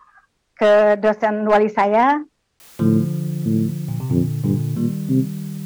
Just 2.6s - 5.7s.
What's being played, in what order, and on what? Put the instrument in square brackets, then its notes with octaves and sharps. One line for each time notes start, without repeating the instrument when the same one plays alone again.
[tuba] A2 [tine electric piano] D3 F3
[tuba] A2
[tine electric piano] A#2
C3
[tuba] F2 [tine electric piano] A#2 D3
[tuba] G2 [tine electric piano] A#2 D3
[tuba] A#2 [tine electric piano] D#3 G3
[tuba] C3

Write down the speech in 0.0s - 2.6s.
ke dosen wali saya,